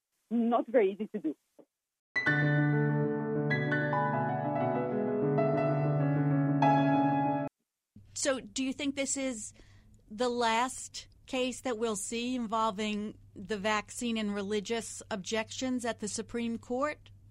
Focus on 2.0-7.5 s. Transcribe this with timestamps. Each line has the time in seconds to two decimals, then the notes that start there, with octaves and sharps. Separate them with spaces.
2.16 B6
2.26 D3 F#6 A6
2.42 D3
2.57 D4
2.72 A3
2.89 A3
3.04 D3
3.20 A3
3.35 D3
3.50 B2 G#6 B6
3.67 D4 F#6 A6
3.82 D4
3.92 G#5 B5
3.98 A3
4.13 B2 E5 G#5
4.29 B2 F#5
4.44 D4 E5
4.55 E5
4.60 B2 F#5
4.75 B3 E5
4.91 G#3
5.07 G#3
5.22 D3
5.38 D3 E5
5.53 D3 E5
5.68 D3
5.85 D3
6.00 C#4
6.16 D3
6.30 C#4
6.47 D3
6.62 C#4 E5 G#5
6.77 C#4
6.93 D3
7.09 C#4
7.25 D4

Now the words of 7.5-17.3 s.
So, do you think this is the last case that we'll see involving the vaccine and religious objections at the Supreme Court,